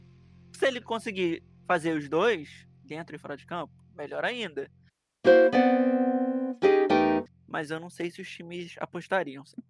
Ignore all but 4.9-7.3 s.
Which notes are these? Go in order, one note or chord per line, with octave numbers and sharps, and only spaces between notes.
A#3 E4 F#4 C5
B3 C4 D5 F#5
C#4 D#4 G4 G#4 D#5
E2 A3 D#4 G4 A#4 G5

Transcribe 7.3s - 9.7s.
Mas eu não sei se os times apostariam. sabe?